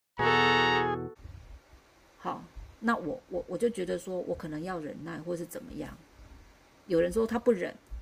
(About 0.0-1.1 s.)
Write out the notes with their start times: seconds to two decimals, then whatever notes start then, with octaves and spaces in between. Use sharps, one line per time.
0.19 E2 B2 F#4 G#4 A4 A#5